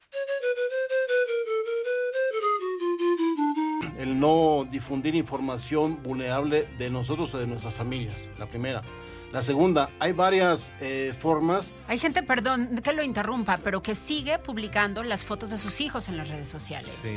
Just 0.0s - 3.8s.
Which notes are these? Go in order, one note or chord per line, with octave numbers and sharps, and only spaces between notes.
C#5
C#5
B4
B4
C5
C5
B4
A#4
A4
A#4
B4
C5
A4
G#4
F#4
F4
F4
E4
D4
D#4